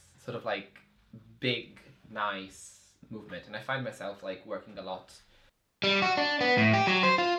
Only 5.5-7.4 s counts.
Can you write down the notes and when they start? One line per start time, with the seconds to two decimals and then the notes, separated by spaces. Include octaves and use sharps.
5.84 G3
6.02 F#4
6.17 D4
6.41 B3
6.57 A2
6.73 G4
6.87 F#3
7.03 C5
7.18 F4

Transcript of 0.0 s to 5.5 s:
sort of like big, nice movement, and I find myself like working a lot